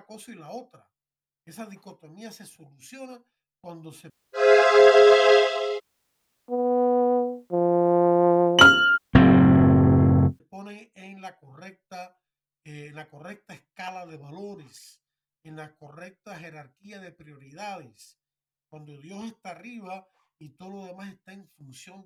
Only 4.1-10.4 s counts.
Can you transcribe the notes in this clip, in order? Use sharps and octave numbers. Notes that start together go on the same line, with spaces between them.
G#4 C5 E5 F5 G#5
B3
F3
F6 F#7
F#1 A2 F#3 C4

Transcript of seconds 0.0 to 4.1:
cosa y la otra. Esa dicotomía se soluciona cuando se